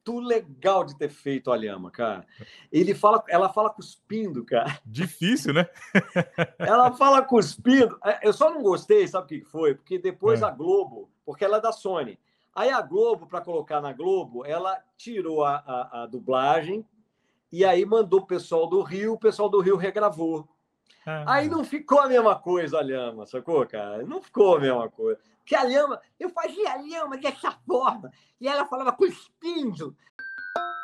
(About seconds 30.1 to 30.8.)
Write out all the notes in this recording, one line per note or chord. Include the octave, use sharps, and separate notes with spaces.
G6
F#6
F4 E6